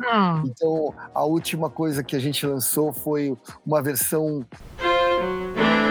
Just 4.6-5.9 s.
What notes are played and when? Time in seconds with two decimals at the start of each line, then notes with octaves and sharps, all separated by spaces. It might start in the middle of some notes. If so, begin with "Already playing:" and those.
4.78 F4 C5
5.20 F#3
5.56 E3 A3 C4 D4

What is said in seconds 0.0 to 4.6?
Ah. Então, a última coisa que a gente lançou foi uma versão